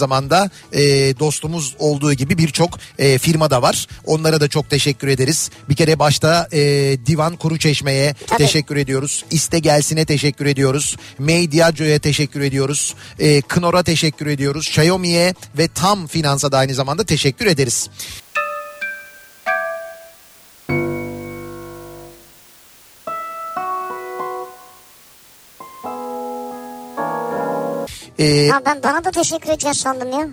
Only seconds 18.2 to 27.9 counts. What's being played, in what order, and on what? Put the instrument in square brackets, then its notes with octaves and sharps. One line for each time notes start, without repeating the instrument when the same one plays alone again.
[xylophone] D5 D#6 E6 A6 D#7 E7
G6 D7
E5 F#5 D6 G6 G#6 D7
[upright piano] G1 C#7
[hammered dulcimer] E5
F#4
B4
C6
C6
B3 G#4 E5
G#4
E3 A#3 D4 C#5
C#3 G3 G#3